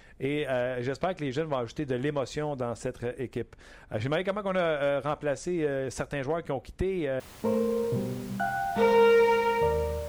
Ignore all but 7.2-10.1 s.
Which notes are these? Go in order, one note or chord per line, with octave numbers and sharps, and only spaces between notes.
A3 A#4 C5
B2 G3
F5 G5 F#6
G#3 A#4 C5
D#2 D5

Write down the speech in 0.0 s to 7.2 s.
Et euh, j'espère que les jeunes vont ajouter de l'émotion dans cette équipe. J'aimerais comment on a remplacé certains joueurs qui ont quitté.